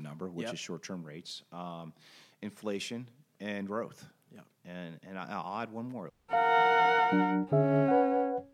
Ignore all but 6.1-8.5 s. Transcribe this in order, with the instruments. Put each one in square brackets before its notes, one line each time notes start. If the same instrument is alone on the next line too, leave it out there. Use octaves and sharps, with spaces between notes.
[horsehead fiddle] A#4 F#5 [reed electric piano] F5
[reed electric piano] F#3 D4
[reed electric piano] D3 G#4 E5 [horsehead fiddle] C#4
[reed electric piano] B4 F#5